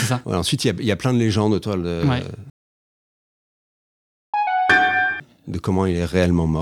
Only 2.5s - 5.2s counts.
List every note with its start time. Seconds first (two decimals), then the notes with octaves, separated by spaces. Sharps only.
4.34 G#5
4.47 F#5
4.69 G6 A6 D7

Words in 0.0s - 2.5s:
Voilà, ensuite, il y a- il y, a plein de légendes autour de, Ouais.